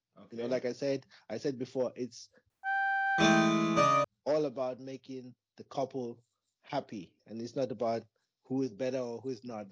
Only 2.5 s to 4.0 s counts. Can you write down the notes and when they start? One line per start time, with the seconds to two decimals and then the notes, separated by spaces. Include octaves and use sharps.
2.65 G5
3.18 E3 G#3 A3
3.77 C#3 D4 D#5